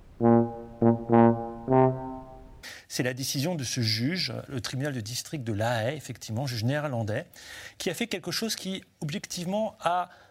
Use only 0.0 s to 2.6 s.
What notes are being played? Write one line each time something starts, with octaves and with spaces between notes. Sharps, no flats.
A#2
A#2
A#2
C3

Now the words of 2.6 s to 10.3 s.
C'est la décision de ce juge, le tribunal de district de La Haye, effectivement, juge néerlandais, qui a fait quelque chose qui, objectivement, a